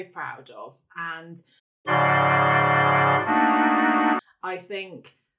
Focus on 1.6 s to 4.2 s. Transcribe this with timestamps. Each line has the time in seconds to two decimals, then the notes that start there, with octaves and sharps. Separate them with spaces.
1.87 G#2 C#3 F3 F#4 D5 C6
3.26 A3 A#3 D4 D#4 F#4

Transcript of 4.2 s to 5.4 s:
I think